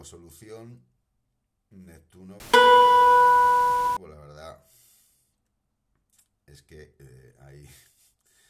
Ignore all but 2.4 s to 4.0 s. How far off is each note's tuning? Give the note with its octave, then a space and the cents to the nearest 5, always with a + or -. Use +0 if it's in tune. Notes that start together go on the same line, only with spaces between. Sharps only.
B4 -5